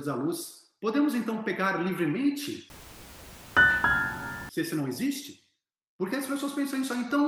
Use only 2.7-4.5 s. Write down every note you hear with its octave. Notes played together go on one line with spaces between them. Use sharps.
F#6 A6
F6 G#6